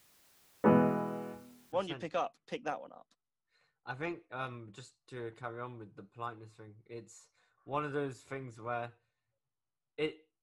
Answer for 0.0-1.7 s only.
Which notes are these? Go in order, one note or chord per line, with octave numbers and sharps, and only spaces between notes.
B2 E3 G#3 B3